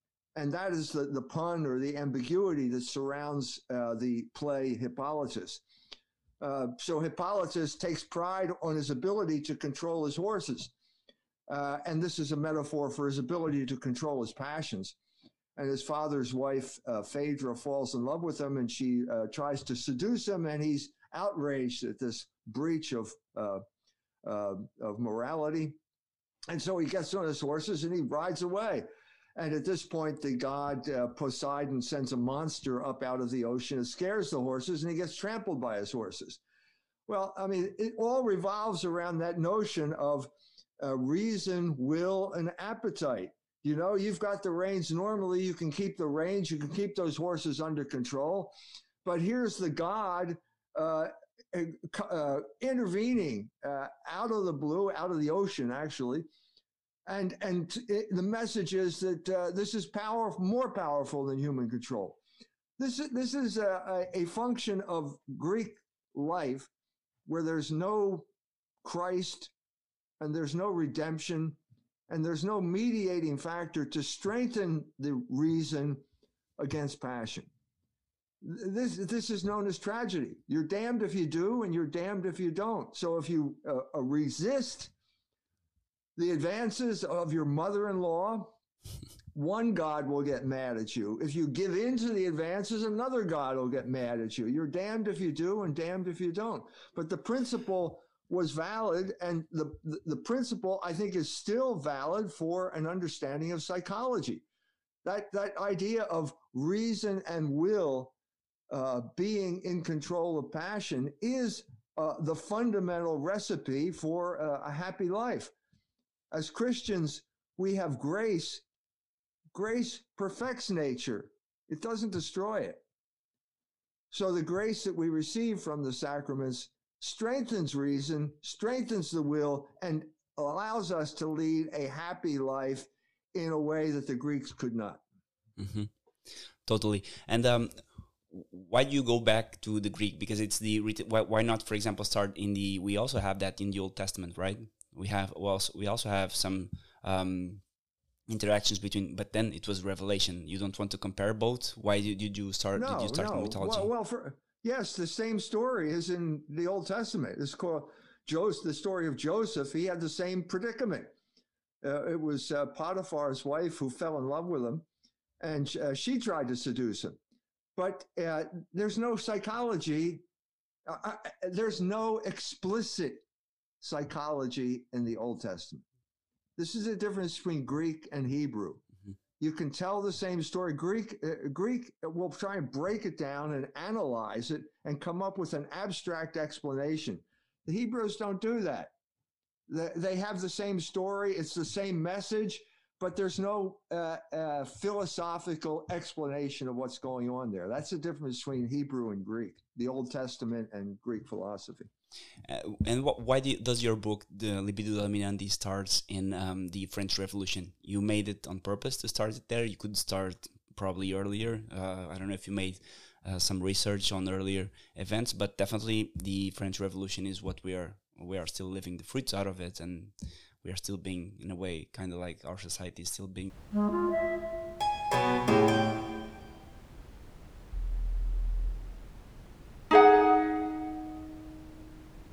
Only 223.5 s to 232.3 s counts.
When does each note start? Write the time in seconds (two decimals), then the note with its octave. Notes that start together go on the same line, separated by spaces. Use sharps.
223.72 G#3
223.91 F4
224.10 E5
224.80 G#5
225.11 B2 F#3 B3
225.48 A2 G#3 F#4 G4
225.68 G5
227.72 E1
229.91 D#4 G#4 F#5